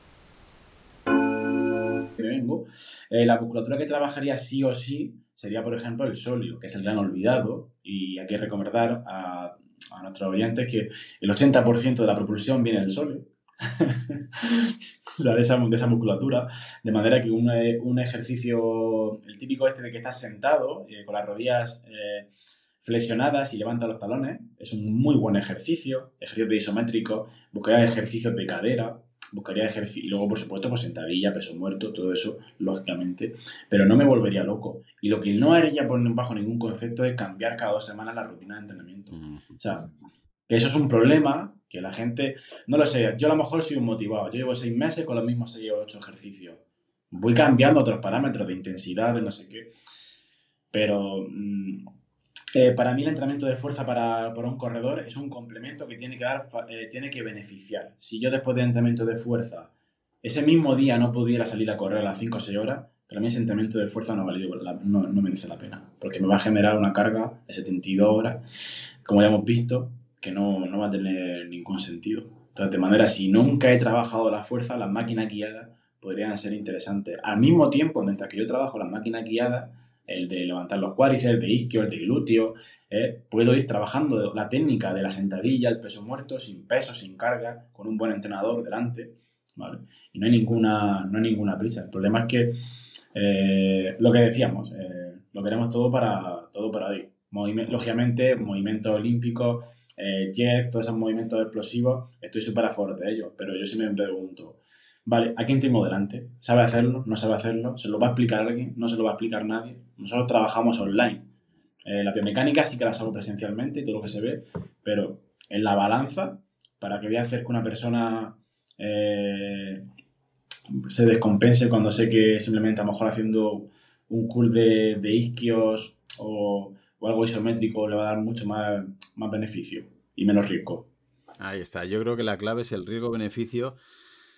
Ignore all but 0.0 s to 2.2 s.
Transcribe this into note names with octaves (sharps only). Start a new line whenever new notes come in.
A2 C#4 F4 A4 F#6 D#7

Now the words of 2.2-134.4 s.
y me vengo, eh, la musculatura que trabajaría sí o sí sería, por ejemplo, el solio, que es el gran olvidado, y hay que recomendar a, a nuestros oyentes que el 80% de la propulsión viene del solio. o sea, de esa, musculatura, de manera que un, un, ejercicio, el típico este de que estás sentado eh, con las rodillas eh, flexionadas y levantas los talones, es un muy buen ejercicio, ejercicio de isométrico, buscaría ejercicios de cadera, buscaría ejercicio, y luego por supuesto pues sentadilla, peso muerto, todo eso, lógicamente, pero no me volvería loco. Y lo que no haría bajo ningún concepto es cambiar cada dos semanas la rutina de entrenamiento. O sea, eso es un problema que la gente, no lo sé, yo a lo mejor soy un motivado, yo llevo seis meses con los mismos seis o ocho ejercicios. Voy cambiando otros parámetros de intensidad, de no sé qué. Pero mm, eh, para mí el entrenamiento de fuerza para, un corredor es un complemento que tiene que dar, eh, tiene que beneficiar. Si yo después de entrenamiento de fuerza, ese mismo día no pudiera salir a correr a las 5 o 6 horas, para mí ese entrenamiento de fuerza no, no, no merece la pena. Porque me va a generar una carga de 72 horas, como ya hemos visto, que no, no va a tener ningún sentido. Entonces, de manera, si nunca he trabajado la fuerza, las máquinas guiadas podrían ser interesantes. Al mismo tiempo, mientras que yo trabajo las máquinas guiadas, el de levantar los cuádriceps, el de isquio, el de glúteo, eh, puedo ir trabajando la técnica de la sentadilla, el peso muerto, sin peso, sin carga, con un buen entrenador delante, ¿vale? Y no hay ninguna, no hay ninguna prisa. El problema es que, eh, lo que decíamos, eh, lo queremos todo para, todo para hoy. lógicamente, movimiento olímpico, eh, Jeff, todos esos movimientos explosivos, estoy súper a favor de ellos, pero yo siempre me pregunto, vale, ¿a quién tengo delante? ¿Sabe hacerlo? ¿No sabe hacerlo? ¿Se lo va a explicar alguien? ¿No se lo va a explicar nadie? Nosotros trabajamos online. Eh, la biomecánica sí que la hago presencialmente y todo lo que se ve, pero en la balanza, para que voy a hacer que una persona eh, se descompense cuando sé que simplemente a lo mejor haciendo un de, de isquios o o algo isométrico le va a dar mucho más, más beneficio y menos riesgo. Ahí está. Yo creo que la clave es el riesgo-beneficio.